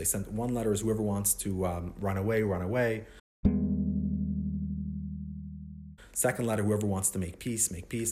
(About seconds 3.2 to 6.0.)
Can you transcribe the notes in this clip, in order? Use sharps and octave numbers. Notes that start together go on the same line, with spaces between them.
D#2 G3 G#3 B3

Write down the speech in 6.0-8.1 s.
Second letter, whoever wants to make peace, make peace.